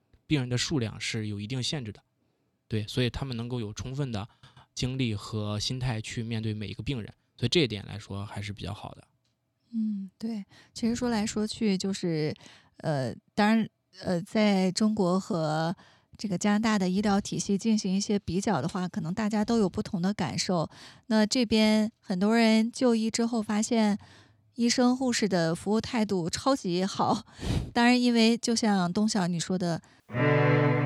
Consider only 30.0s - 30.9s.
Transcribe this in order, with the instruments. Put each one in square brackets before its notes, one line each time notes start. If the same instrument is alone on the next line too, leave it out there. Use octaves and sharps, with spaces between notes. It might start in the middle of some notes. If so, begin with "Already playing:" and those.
[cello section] B2 D3